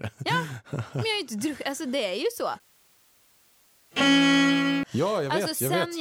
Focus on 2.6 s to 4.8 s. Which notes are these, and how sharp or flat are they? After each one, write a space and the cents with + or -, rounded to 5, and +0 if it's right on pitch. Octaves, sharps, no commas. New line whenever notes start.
E3 +40 C#4 +0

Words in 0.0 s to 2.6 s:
Ja, men jag har ju inte druckit, alltså det är ju så.